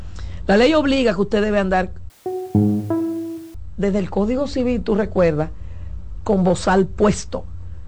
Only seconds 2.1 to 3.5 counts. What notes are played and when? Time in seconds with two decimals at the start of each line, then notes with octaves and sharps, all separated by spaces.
2.26 F#4
2.55 G#2
2.90 E4